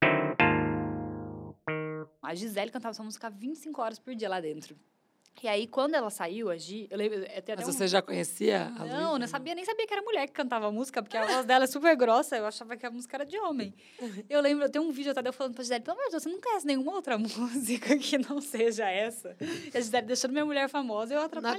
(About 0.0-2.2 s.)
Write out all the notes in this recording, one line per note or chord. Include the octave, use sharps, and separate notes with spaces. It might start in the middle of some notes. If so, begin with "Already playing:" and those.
D3 D#3 F#3 C4 D#4 E4
D#2 G#2 A#3 F4 A5
D#3